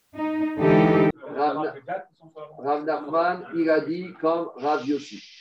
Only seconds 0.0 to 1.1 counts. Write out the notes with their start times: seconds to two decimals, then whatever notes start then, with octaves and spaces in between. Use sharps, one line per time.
0.18 D#4
0.59 D3 E3 G#3 D#4 G4 A4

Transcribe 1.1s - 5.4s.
Rav Nachman, il a dit comme Rabbi Yossi.